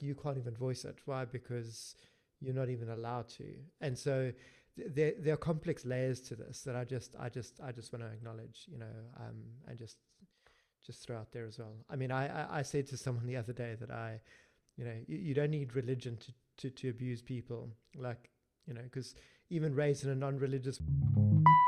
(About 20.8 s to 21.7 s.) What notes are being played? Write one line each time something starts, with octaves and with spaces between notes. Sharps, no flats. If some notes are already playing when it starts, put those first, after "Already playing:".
Already playing: D#2
C#3
G#2
G#2
D#3
B5